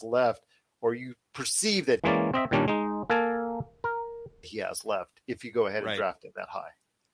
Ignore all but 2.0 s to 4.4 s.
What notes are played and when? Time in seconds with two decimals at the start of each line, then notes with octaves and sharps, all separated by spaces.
2.04 E3 G#3 A#3 C#4 D5
2.34 C4 D#5 E5
2.51 A#2 D#3 G3 C#4 D4
2.68 G#3 D#4
3.10 A#3 A4 A#4 G#5 A5
3.84 A#4